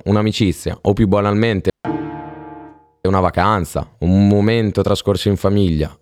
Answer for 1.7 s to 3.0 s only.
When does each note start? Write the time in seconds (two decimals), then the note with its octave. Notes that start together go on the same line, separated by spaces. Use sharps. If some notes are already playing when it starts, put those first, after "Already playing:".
1.85 D#2 A2 D3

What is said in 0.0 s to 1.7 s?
un'amicizia o più banalmente